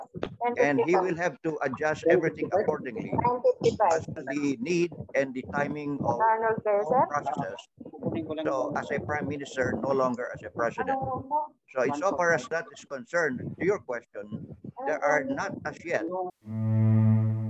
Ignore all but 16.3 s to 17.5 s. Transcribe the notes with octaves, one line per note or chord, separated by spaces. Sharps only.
A2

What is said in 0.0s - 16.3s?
and he will have to adjust everything accordingly as to the need and the timing of all processes. So as a prime minister, no longer as a president. So insofar as that is concerned, to your question, there are not as yet